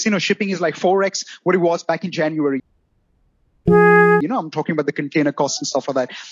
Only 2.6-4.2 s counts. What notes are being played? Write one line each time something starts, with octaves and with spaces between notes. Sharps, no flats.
F3 G#4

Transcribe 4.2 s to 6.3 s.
You know, I'm talking about the container costs and stuff like that.